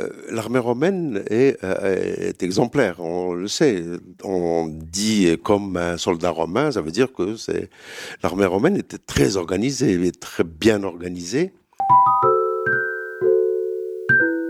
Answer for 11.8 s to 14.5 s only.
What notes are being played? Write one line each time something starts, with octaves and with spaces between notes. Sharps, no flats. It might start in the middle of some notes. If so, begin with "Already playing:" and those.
Already playing: G5
B5
D#6
F#4 A4 C5 E6
G6
F#6
F#4 A4 C5
G6
E4 B4 F#6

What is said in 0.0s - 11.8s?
L'armée romaine est, est exemplaire, on le sait. On dit comme un soldat romain, ça veut dire que c'est l'armée romaine était très organisée, très bien organisée,